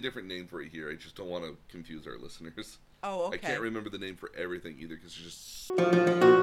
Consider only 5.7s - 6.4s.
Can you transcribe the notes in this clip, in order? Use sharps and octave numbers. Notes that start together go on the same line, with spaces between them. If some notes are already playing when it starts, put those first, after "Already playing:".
Already playing: F#4
F3
F3
F3
A#2 F#4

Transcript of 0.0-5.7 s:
different name for it here. I just don't want to confuse our listeners. oh, okay. I can't remember the name for everything either because there's just